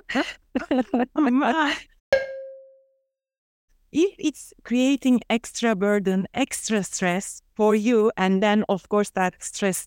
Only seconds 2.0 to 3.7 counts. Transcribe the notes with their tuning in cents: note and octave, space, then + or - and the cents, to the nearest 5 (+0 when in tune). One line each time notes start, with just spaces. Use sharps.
C5 +40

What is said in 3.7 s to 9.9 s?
if it's creating extra burden extra stress for you and then of course that stress